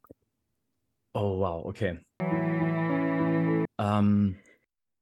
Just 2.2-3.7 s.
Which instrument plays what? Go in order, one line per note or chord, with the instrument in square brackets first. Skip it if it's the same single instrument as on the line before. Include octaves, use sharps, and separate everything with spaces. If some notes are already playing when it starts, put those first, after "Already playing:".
Already playing: [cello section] E3 [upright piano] F#3
[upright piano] A2
A2
C#4
A2
A3